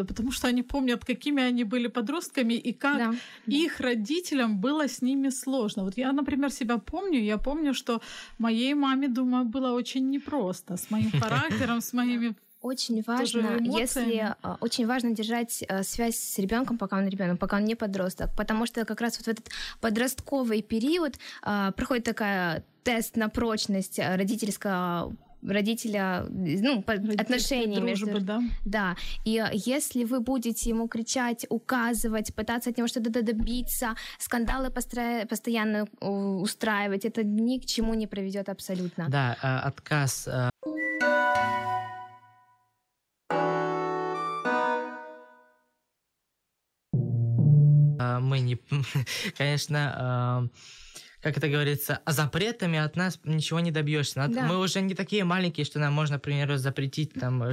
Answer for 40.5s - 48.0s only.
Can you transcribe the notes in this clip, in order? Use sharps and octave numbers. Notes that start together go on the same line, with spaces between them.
D#4 C5
B6
B3 D5 F#5 B5 A6
A2 F#4
E3 D4 F#4 A4
D6
B3 D#4 B4
A#2
D3